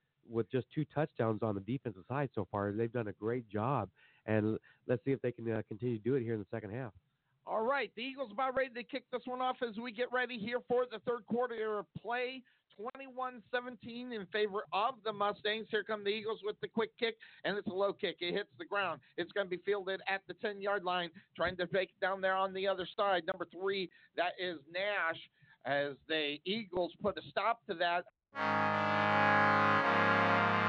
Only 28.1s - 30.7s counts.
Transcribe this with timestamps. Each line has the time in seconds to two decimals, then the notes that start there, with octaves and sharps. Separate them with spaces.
28.34 G#2 D#3 G#3 C#4
28.71 D4
29.07 C#4
29.80 G#2 F3 A#3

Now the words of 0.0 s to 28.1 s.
with just two touchdowns on the defensive side so far. They've done a great job, and let's see if they can uh, continue to do it here in the second half. All right, the Eagles about ready to kick this one off as we get ready here for the third quarter of play. 21-17 in favor of the Mustangs. Here come the Eagles with the quick kick, and it's a low kick. It hits the ground. It's going to be fielded at the 10-yard line, trying to take it down there on the other side. Number three, that is Nash. As the Eagles put a stop to that.